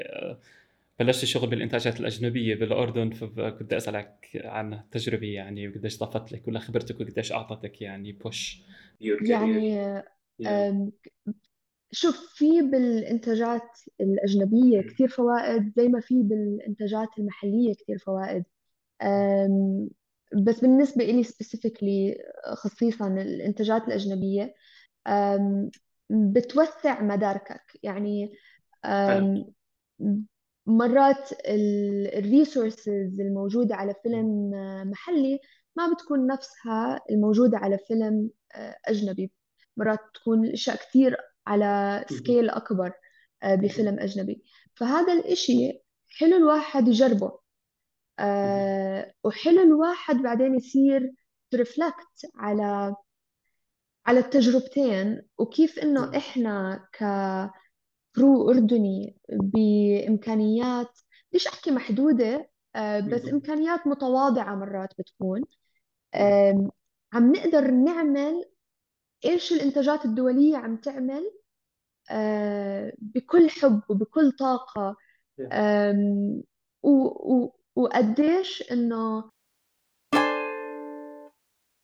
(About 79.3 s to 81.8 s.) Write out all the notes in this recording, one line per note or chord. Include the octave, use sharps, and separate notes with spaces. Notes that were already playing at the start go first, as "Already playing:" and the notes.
D4 A4 C5 G#5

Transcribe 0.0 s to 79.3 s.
آه بلشتي شغل بالإنتاجات الأجنبية بالأردن فكنت أسألك عن التجربه يعني وقديش ضافت لك ولا خبرتك وقديش أعطتك يعني بوش يعني آم، شوف في بالإنتاجات الأجنبية كثير فوائد زي ما في بالإنتاجات المحلية كثير فوائد. بس بالنسبة إلي specifically خصيصا الإنتاجات الأجنبية بتوسع مداركك. يعني حلو. مرات ال resources الموجودة على فيلم محلي ما بتكون نفسها الموجودة على فيلم أجنبي. مرات تكون الأشياء كتير على. scale أكبر. بفيلم أجنبي. فهذا الإشي حلو الواحد يجربه. وحلو الواحد بعدين يصير ت reflect على على التجربتين وكيف إنه نعم. إحنا ك crew أردني بإمكانيات ليش أحكي محدودة آه بس مهم. إمكانيات متواضعة مرات بتكون نعم. عم نقدر نعمل إيش الإنتاجات الدولية عم تعمل آه بكل حب وبكل و- و- وقديش